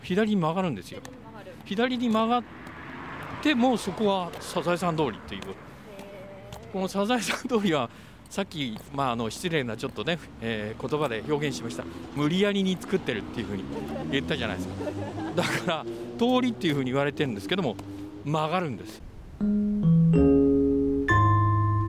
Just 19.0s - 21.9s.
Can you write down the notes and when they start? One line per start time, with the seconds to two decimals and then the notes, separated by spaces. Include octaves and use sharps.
19.41 G#3
19.83 E3
20.13 D#2 C#4 G#4
21.08 D#2 G#2 E4 C6 A6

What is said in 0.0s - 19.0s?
左に曲がるんですよ。左に曲がる。左に曲がってもうそこはサザエさん通りっていうこのサザエさん通りはさっき、まあ、あの失礼なちょっとね、えー言葉で表現しました。無理やりに作ってるっていうふうに言ったじゃないですか。だから通りっていうふうに言われてるんですけども曲がるんです。